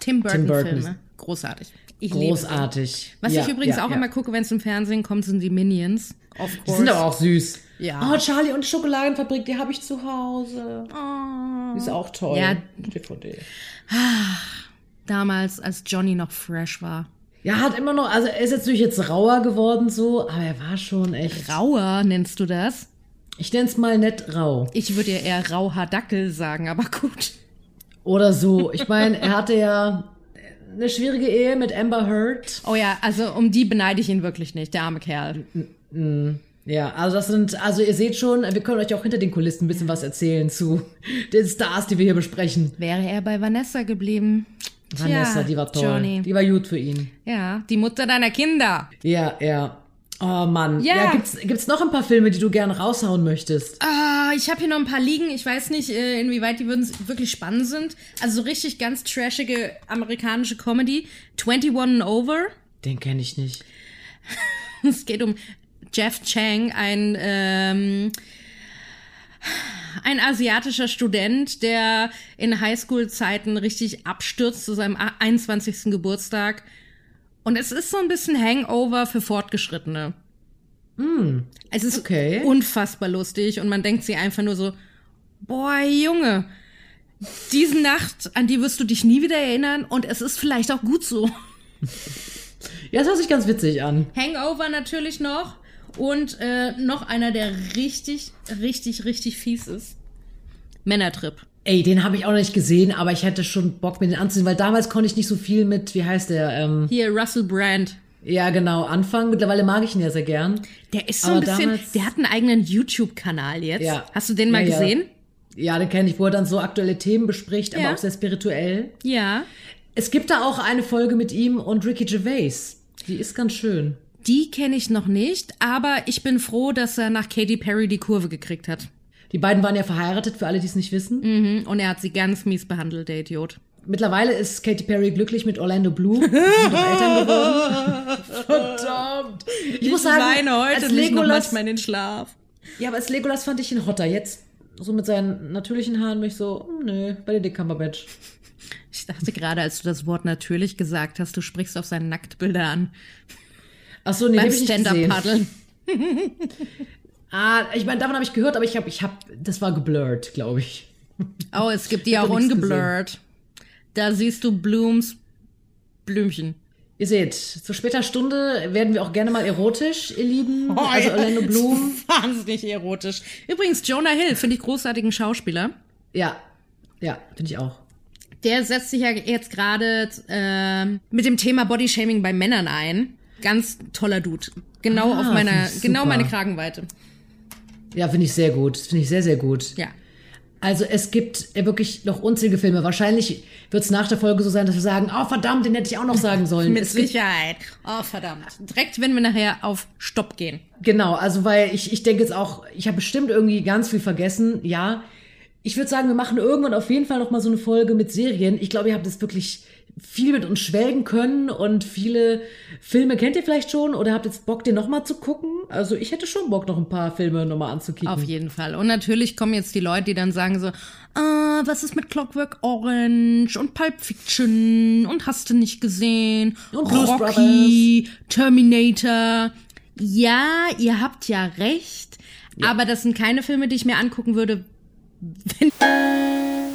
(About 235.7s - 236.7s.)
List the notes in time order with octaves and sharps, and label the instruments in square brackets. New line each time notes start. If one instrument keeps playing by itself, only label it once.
[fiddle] C#4 [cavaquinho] D#4 F4 G#5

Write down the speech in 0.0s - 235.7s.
Tim Burton. Burton-Filme. Großartig. Ich liebe sie. Großartig. Was Ja, ich übrigens ja, auch ja. immer gucke, wenn es im Fernsehen kommt, sind die Minions. Of Die course. sind aber auch süß. Ja. Oh, Charlie und die Schokoladenfabrik, die habe ich zu Hause. Oh. Die ist auch toll. Ja. DVD. Damals, als Johnny noch fresh war. Ja, hat immer noch, also er ist jetzt natürlich jetzt rauer geworden so, aber er war schon echt. Rauer nennst du das? Ich nenn's mal nett rau. Ich würde ja eher rauher Dackel sagen, aber gut. Oder so. Ich meine, er hatte ja eine schwierige Ehe mit Amber Heard. Oh ja, also um die beneide ich ihn wirklich nicht, der arme Kerl. Ja, also das sind, also ihr seht schon, wir können euch auch hinter den Kulissen ein bisschen was erzählen zu den Stars, die wir hier besprechen. Wäre er bei Vanessa geblieben? Vanessa, Tja, die war toll. Johnny. Die war gut für ihn. Ja, die Mutter deiner Kinder. Ja, ja. Oh Mann. Ja. Ja, gibt's, gibt's noch ein paar Filme, die du gerne raushauen möchtest? Ah, ich habe hier noch ein paar liegen. Ich weiß nicht, äh, inwieweit die würden- wirklich spannend sind. Also so richtig ganz trashige amerikanische Comedy. 21 and Over. Den kenne ich nicht. Es geht um Jeff Chang, ein, ähm, ein asiatischer Student, der in Highschool-Zeiten richtig abstürzt zu seinem 21. Geburtstag. Und es ist so ein bisschen Hangover für Fortgeschrittene. Es ist okay. unfassbar lustig und man denkt sich einfach nur so, boah, Junge, diese Nacht, an die wirst du dich nie wieder erinnern und es ist vielleicht auch gut so. Ja, das hört sich ganz witzig an. Hangover natürlich noch. Und äh, noch einer, der richtig, richtig, richtig fies ist. Männertrip. Ey, den habe ich auch noch nicht gesehen, aber ich hätte schon Bock, mir den anzusehen, weil damals konnte ich nicht so viel mit, wie heißt der? Ähm, Hier, Russell Brand. ja, genau, anfangen. Mittlerweile mag ich ihn ja sehr gern. Der ist so Aber ein bisschen, damals- der hat einen eigenen YouTube-Kanal jetzt. Ja. Hast du den mal Ja, ja. gesehen? Ja, den kenne ich, wo er dann so aktuelle Themen bespricht, Ja. aber auch sehr spirituell. Ja. Es gibt da auch eine Folge mit ihm und Ricky Gervais. Die ist ganz schön. Die kenne ich noch nicht, aber ich bin froh, dass er nach Katy Perry die Kurve gekriegt hat. Die beiden waren ja verheiratet, für alle, die es nicht wissen. Mhm. Und er hat sie ganz mies behandelt, der Idiot. Mittlerweile ist Katy Perry glücklich mit Orlando Bloom. Die sind doch Eltern geworden. Verdammt. Ich, muss sagen, als Legolas, in den Schlaf. ja, aber als Legolas fand ich ihn hotter. Jetzt, so mit seinen natürlichen Haaren, bin ich so, hm, nö, bei den Dick Cumberbatch. Ich dachte gerade, als du das Wort natürlich gesagt hast, du sprichst auf seine Nacktbilder an. Ach so, nee, Beim ich gesehen. Stand-Up-Paddeln. Ah, ich meine, davon habe ich gehört, aber ich habe, ich habe, das war geblurrt, glaube ich. Oh, es gibt die auch ungeblurrt. Da siehst du Blooms Blümchen. Ihr seht, zu später Stunde werden wir auch gerne mal erotisch, ihr Lieben. also Orlando Bloom. Wahnsinnig erotisch. Übrigens, Jonah Hill finde ich großartigen Schauspieler. Ja, ja, finde ich auch. Der setzt sich ja jetzt gerade ähm, mit dem Thema Bodyshaming bei Männern ein. Ganz toller Dude. Genau Ah, auf meiner, genau meine Kragenweite. Ja, finde ich sehr gut. Finde ich sehr, sehr gut. Ja. Also es gibt ja wirklich noch unzählige Filme. Wahrscheinlich wird es nach der Folge so sein, dass wir sagen, oh verdammt, den hätte ich auch noch sagen sollen. Mit es Sicherheit. Oh, verdammt. Direkt, wenn wir nachher auf Stopp gehen. genau, also weil ich, ich denke jetzt auch, ich habe bestimmt irgendwie ganz viel vergessen. Ja, ich würde sagen, wir machen irgendwann auf jeden Fall noch mal so eine Folge mit Serien. Ich glaube, ihr habt jetzt wirklich viel mit uns schwelgen können und viele Filme kennt ihr vielleicht schon oder habt jetzt Bock, den noch mal zu gucken? Also ich hätte schon Bock, noch ein paar Filme noch mal anzukicken. Auf jeden Fall. Und natürlich kommen jetzt die Leute, die dann sagen so, ah, was ist mit Clockwork Orange und Pulp Fiction und hast du nicht gesehen? Und Blues Rocky, Terminator. Ja, ihr habt ja recht. Aber das sind keine Filme, die ich mir angucken würde, wenn